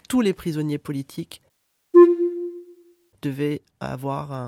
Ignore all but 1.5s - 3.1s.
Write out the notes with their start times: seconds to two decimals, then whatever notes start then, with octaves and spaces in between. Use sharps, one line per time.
1.95 F4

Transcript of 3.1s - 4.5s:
devait avoir